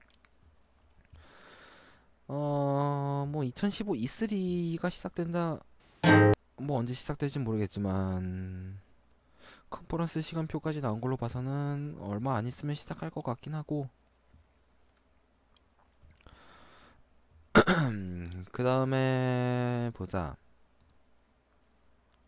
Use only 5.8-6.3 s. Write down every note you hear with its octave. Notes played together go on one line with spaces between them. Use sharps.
G#2 F3 C4 A#5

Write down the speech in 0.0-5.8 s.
어, 뭐 2015 E3가 시작된다.